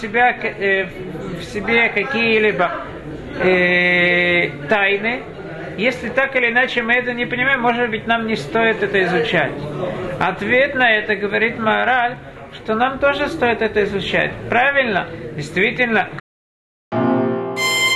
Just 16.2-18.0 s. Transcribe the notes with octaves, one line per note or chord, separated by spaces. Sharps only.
A#1 C3
C6